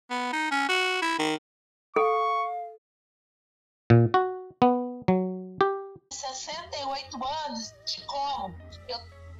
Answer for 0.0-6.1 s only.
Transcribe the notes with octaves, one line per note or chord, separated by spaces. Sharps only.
B3
D#4
C#4
F#4
E4
D#3
A4 F5 C#6
A#2
F#4
B3
F#3
G4